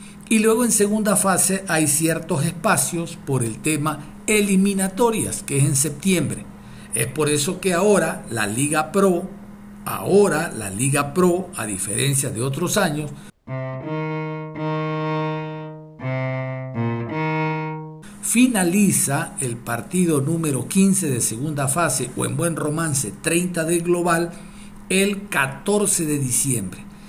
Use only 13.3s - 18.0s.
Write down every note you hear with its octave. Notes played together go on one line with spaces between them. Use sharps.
C3
D#3
D#3
C3
A#2
D#3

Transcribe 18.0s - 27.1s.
finaliza el partido número 15 de segunda fase o en buen romance 30 del global el 14 de diciembre.